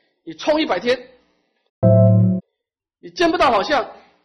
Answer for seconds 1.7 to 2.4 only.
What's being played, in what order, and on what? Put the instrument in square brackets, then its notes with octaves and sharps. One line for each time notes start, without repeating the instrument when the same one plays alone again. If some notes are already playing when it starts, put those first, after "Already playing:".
[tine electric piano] A2 F#3 C5 E5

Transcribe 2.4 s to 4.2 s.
你见不到好像，